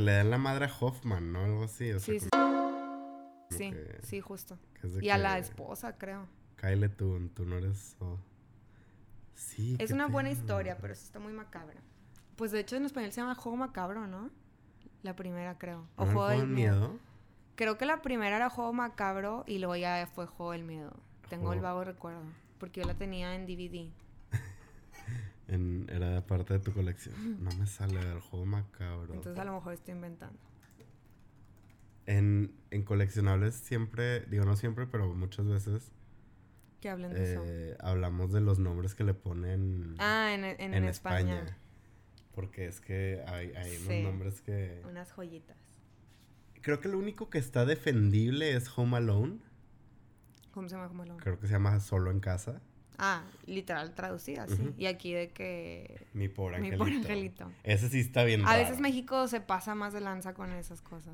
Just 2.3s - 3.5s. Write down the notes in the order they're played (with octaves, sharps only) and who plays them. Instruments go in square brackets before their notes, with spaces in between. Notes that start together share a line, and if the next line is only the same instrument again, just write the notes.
[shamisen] C#4 F4